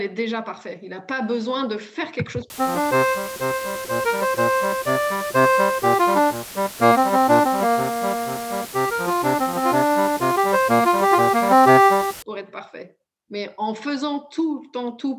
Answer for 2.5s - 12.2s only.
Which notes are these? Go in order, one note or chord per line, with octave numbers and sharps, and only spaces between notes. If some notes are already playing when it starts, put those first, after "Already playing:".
C4
F3
D4
C3 C5
G3
C3 C5
G3
A#2 C5
A#4
G3
C5
A#2 C5
G3
C3 D5
G3
C3 C5
G3
A#2 G4
F4
G3
D4
A#2
G3
A#2 A#3
C4
G3
C4
A#2 D4
C4
G3
A#3
C3
G3
C3
G3
C3 G4
A#4
F3
F4
C3 D4
C4
F3
C4
F4
C3 D4
G3
C3 F4
G4
G3
C5
A#2 A#3
F4
G3
G4
F4
A#2 G4
A#3
G3
C4
C3 G4
G3